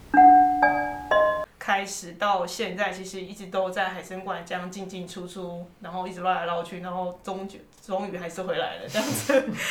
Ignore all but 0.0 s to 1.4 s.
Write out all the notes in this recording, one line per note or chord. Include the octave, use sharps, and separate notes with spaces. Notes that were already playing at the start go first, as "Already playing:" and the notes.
D4 F#5
D5 G#5
D#5 C6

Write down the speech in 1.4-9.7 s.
开始到现在，其实一直都在海参馆这样进进出出，然后一直绕来绕去，然后终终于还是回来了这样子。